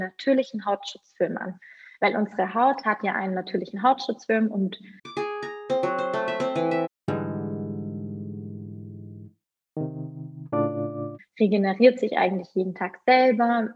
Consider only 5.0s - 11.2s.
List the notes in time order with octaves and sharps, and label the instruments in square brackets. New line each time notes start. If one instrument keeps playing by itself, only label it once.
[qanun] D6
G#4
A#5
C4
F#3
C5
A3
E5
C4
E3
E5
[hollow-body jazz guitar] G#2 D3 E3 G3 G#3
[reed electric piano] C3 D#3
A2 C#3 D4 F4 D5 D6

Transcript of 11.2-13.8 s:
regeneriert sich eigentlich jeden Tag selber.